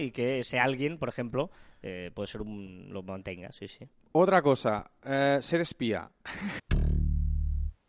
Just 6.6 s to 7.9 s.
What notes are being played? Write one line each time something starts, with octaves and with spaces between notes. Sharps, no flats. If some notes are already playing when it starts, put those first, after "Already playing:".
D1